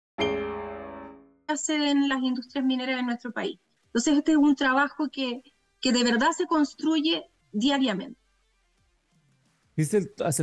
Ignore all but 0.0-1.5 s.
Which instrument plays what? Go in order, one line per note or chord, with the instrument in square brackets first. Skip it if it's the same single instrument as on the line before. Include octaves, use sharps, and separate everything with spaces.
[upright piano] A1 E2 G#3 C7 D7 G7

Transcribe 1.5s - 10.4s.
hacen las industrias mineras en nuestro país. Entonces, este es un trabajo que, que de verdad se construye diariamente hace